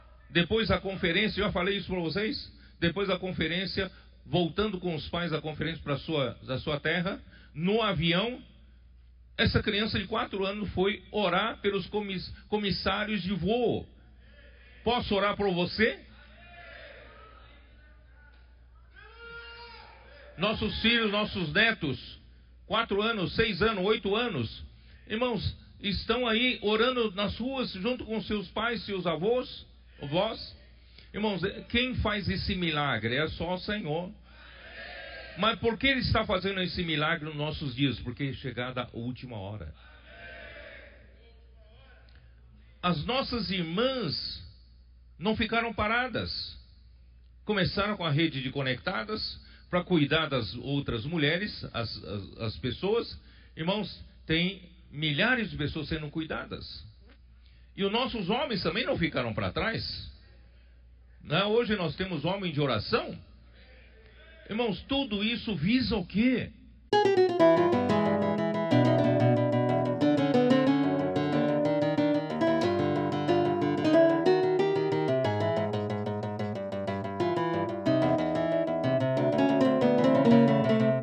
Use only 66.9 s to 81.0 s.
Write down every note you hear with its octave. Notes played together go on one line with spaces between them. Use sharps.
G#4
G4
F#4
F4
E3 E4
G2 F4
G2 B3
E3 G#3
G2
E3
E3
E3
B2 D4
E2 D#4
D4
B2
B2
B2
B2
E2
E2
D3 D4
D3 C#4
D3 B3
D3 C4
D3 C#4
F#2
F#2
D3
D#2 D4
D#2
D#3
D#3
D#3 D4
D#3
D#2
E4
D#2
G2 F4
D3
G2
D3
G2 F4
G2
D3
D3
D#4
E2 E4
E2
D#3 F#4
D#3
D#3 G4
D#3
D#3
C3
G#2 G#4
E3
G#2
G#2
G#2
G#2
G#2
G#2
G2
G2
G2
G2
E3 F4
E3
G2
G2
C3 D#4
E2
E2
E3
E2
E2
C3
C3
D2 D4
D2
C#4
D2
D2 C4
D2 B3
E3
C4
C#3
A#3
C#3
E2 A3
C3
A3
C3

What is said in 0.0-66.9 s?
depois da conferência, eu já falei isso para vocês, depois da conferência, voltando com os pais da conferência para sua, da sua terra, no avião, essa criança de quatro anos foi orar pelos comissários de voo. Posso orar por você? Nossos filhos, nossos netos, quatro anos, seis anos, oito anos, irmãos, estão aí orando nas ruas junto com seus pais, seus avós, avós. Irmãos, quem faz esse milagre é só o Senhor. Mas por que Ele está fazendo esse milagre nos nossos dias? Porque é chegada a última hora. As nossas irmãs não ficaram paradas. Começaram com a rede de conectadas para cuidar das outras mulheres, as, as, as, pessoas. Irmãos, tem milhares de pessoas sendo cuidadas. E os nossos homens também não ficaram para trás. Não, né? hoje nós temos homens de oração. Irmãos, tudo isso visa o quê?